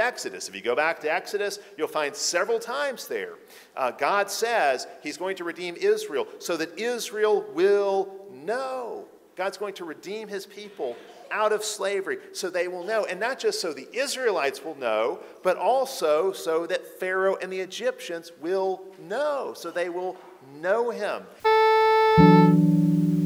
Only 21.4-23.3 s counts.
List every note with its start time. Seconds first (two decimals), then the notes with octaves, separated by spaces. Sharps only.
21.45 A4
22.18 E3 F#3 D4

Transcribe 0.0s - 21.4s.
Exodus. If you go back to Exodus, you'll find several times there. Uh, God says he's going to redeem Israel so that Israel will know. God's going to redeem his people out of slavery so they will know. And not just so the Israelites will know, but also so that Pharaoh and the Egyptians will know, so they will know him.